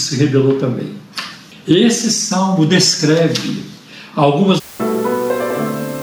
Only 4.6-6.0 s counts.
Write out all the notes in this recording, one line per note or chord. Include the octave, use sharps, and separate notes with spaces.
B2 G3 A3 A4
B3 B4
C5
D5
C4 C5
D3 A3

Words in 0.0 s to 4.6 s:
se rebelou também. Esse salmo descreve algumas